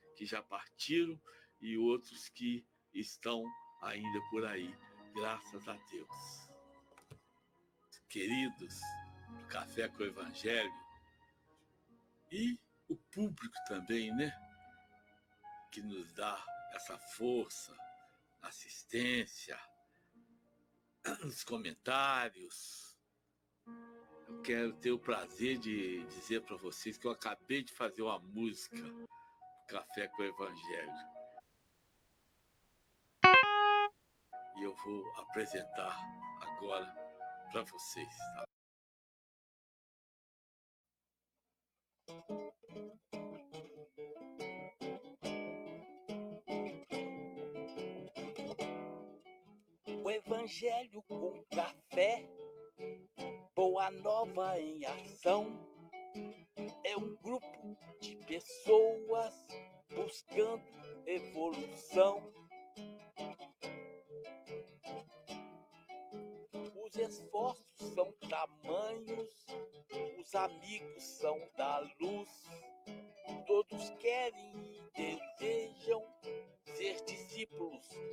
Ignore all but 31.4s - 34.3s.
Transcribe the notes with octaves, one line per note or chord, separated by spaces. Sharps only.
F#4
C5
G#4